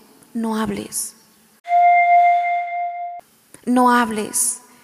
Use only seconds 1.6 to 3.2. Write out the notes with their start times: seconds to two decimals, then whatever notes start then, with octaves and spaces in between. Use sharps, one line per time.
1.66 F5